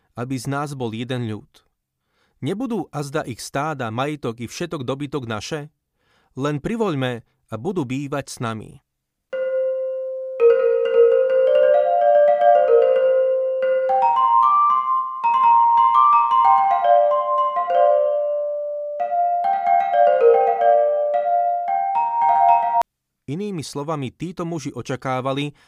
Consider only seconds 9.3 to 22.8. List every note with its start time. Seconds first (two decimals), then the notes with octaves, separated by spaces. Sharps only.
9.33 C5
10.40 A#4
10.50 C5
10.60 A#4
10.85 C5
10.94 A#4
11.12 C5
11.30 C5
11.47 D5
11.55 C5
11.63 D5
11.74 F5
12.01 D5
12.15 D5
12.28 F5
12.41 D5
12.55 C5
12.68 A#4
12.82 C5
12.96 C5
13.62 C5
13.89 G5
14.02 A#5
14.16 C6
14.43 D6
14.70 C6
15.24 A#5
15.34 C6
15.43 A#5
15.77 C6
15.95 D6
16.13 A#5
16.31 C6
16.45 G5
16.58 G5
16.71 F5
16.84 D5
17.11 C6
17.38 C6
17.56 F5
17.70 C5
17.75 D5
19.00 F5
19.44 G5
19.53 F5
19.67 G5
19.80 F5
19.93 D5
20.07 C5
20.21 A#4
20.34 G5
20.47 F5
20.61 D5
21.14 F5
21.68 G5
21.95 A#5
22.22 G5
22.29 F5
22.35 G5
22.49 A#5
22.63 F5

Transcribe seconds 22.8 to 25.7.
Inými slovami, títo muži očakávali,